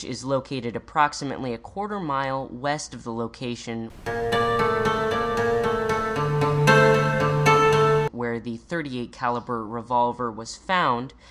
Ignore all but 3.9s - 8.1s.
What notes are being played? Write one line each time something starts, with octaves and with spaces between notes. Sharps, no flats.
A#2
A#2 D5
A3
A3
A#2 D5
A#2
A3
A3
D3
D3
A3 C5
A3
D3
D3 A4
A3